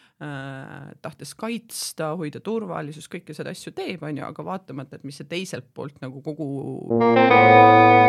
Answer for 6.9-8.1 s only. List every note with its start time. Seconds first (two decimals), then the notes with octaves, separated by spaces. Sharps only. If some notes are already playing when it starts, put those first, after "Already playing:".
Already playing: A#2
7.00 A#3
7.16 C4
7.31 A2 B3